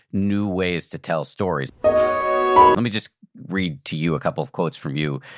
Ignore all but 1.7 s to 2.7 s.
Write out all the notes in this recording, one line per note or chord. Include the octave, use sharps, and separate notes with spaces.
B3 F#4 C#5 D#5
B5